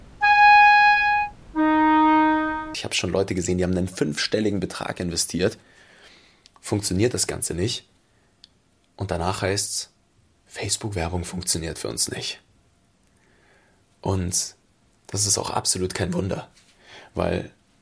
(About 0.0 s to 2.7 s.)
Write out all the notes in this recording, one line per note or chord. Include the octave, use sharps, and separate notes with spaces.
G#5
D#4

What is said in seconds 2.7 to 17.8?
Ich habe schon Leute gesehen, die haben einen fünfstelligen Betrag investiert. Funktioniert das Ganze nicht. Und danach heißt's, Facebook-Werbung funktioniert für uns nicht. Und das ist auch absolut kein Wunder, weil